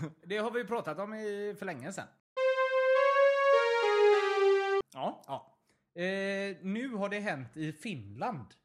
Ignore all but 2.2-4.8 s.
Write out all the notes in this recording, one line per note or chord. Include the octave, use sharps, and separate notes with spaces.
C5
C#5
A#4
G#4
G4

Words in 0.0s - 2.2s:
det har vi pratat om i, för länge sedan.